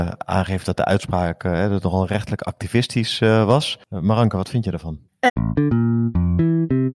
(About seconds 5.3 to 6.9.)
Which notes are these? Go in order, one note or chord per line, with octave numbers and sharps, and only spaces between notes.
A1
D3
A#2
F2
E3
C3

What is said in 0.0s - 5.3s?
aangeeft dat de uitspraak dat nogal rechtelijk activistisch was. Maranke, wat vind je ervan?